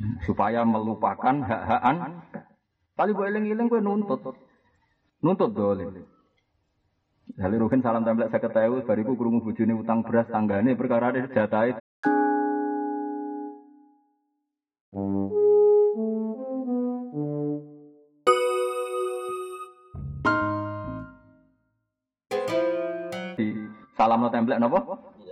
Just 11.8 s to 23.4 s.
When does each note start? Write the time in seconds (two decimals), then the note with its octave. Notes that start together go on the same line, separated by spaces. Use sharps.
12.03 C4 D4 G#4 G#5 F#6 G#6
14.93 G2
15.30 G#4
15.95 A3
16.35 C4
16.64 B3
17.14 D3
18.27 F#4 B4 D#6
19.94 F1 C#2
20.25 A2 D#4 C6 F6
20.41 G#2
20.84 A1 C4
22.31 G#3 B3 C4
22.48 F3 E4
23.12 F#3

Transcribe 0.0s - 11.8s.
supaya melupakan hak-hakan. Kali gue eling-eling gue nuntut, nuntut dole. Lalu Rukin salam templek saya ketahui, bariku kurungu bujuni utang beras tanggane perkara ada jatai